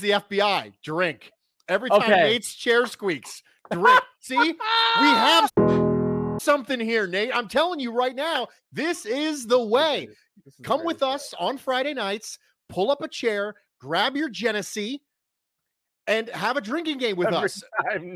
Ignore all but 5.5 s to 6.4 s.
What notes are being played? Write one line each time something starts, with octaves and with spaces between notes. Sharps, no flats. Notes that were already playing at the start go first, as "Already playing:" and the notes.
E2 B2 G#3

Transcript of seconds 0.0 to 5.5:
the FBI. Drink. Every time Okay. Nate's chair squeaks, drink. See, we have